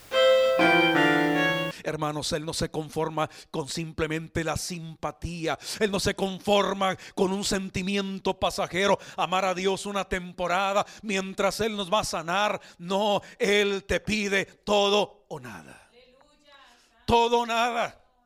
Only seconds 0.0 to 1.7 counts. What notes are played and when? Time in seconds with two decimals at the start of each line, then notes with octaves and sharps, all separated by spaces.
0.11 C5 E5
0.59 E3 F3 E4 F4 G5
0.95 D3 F5
1.34 C#5